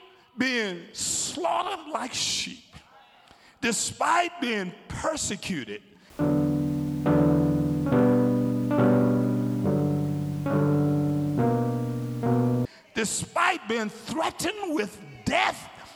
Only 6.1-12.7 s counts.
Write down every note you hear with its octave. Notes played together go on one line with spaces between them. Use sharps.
E2 D3 F#3 B3 D4
E2 D3 F#3 B3 D4
C#4
B2 G3 B3 D4
D4
B2 G3 B3 C#4
G2 D3 F#3
C#4
G2 D3 F#3 D4
B2 A#3
B2 A#3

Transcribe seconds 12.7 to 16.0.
despite being threatened with death